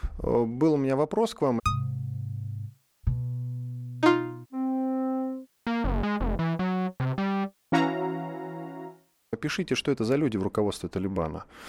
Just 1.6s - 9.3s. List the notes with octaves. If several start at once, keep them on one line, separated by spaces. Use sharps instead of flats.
G#2 C3 D#6
B2
D#4 F4
C4
A#3
F#1
G#3
F1
E3
F#3
C3
G3
E3 C#4 E4 F#4 F5 A#5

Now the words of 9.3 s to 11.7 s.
Опишите, что это за люди в руководстве Талибана.